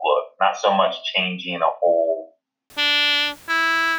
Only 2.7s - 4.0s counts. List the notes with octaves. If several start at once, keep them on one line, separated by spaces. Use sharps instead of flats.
D4
E4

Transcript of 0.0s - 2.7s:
look. Not so much changing a whole